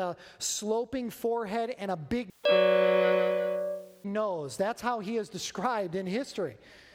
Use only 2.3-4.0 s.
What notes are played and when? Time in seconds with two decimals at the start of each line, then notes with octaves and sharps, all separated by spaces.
2.45 F#3 B4 D5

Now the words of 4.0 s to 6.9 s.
nose. That's how he is described in history.